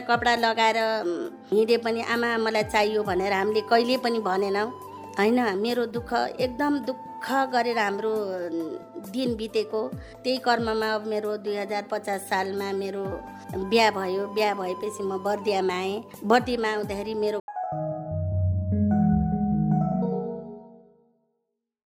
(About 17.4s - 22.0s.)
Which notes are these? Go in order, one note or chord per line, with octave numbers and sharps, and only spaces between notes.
G#5
F#5
E5
D#3 D#5
D#3
F#2
F#2
G#2
G#3
E3 F#5
C#2
G#3
D#3
F#3 F#5
E5
A#3 E5
A#4
G#4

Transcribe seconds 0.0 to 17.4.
कपडा लगाएर हिँडे पनि आमा मलाई चाहियो भनेर हामीले कहिले पनि भनेनौँ। होइन मेरो दुःख एकदम दुःख गरेर हाम्रो दिन बितेको। त्यही कर्ममा अब मेरो दुई हजार पचास सालमा मेरो बिहा भयो। बिहा भएपछि म बर्दियामा आएँ। बर्दियामा आउँदाखेरि मेरो